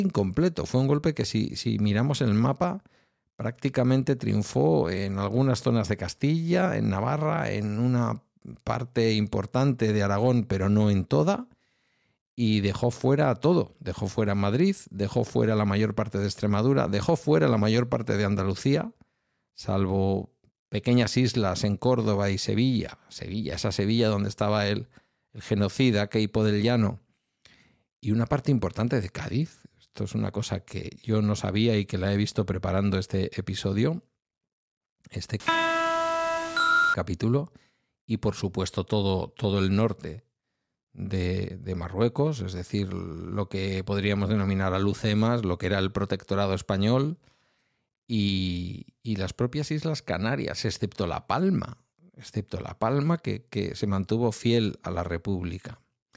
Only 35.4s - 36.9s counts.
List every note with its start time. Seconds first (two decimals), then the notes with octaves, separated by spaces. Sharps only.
35.48 E4
36.57 E6 F6